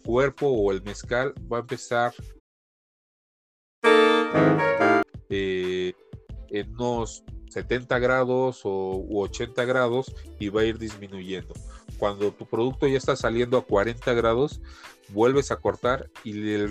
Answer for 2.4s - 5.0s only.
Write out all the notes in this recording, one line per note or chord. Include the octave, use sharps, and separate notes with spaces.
A#3 D#4 A4
F2 G#2 D#3 E3
A#4 C#5
A2 D#4 G4 F5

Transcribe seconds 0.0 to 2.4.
cuerpo o el mezcal va a empezar